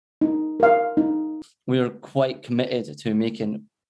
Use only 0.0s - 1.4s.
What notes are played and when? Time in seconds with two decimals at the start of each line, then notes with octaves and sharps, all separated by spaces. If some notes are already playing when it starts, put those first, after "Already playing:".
0.21 D#4
0.60 A#4 F5
0.97 D#4